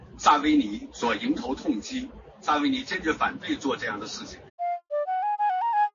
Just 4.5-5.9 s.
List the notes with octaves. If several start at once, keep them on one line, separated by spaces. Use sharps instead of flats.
F5
D5
F#5
G#5
G#5
F#5
A#5
G#5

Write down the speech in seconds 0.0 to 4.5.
萨维尼所迎头痛击，萨维尼坚决反对做这样的事情。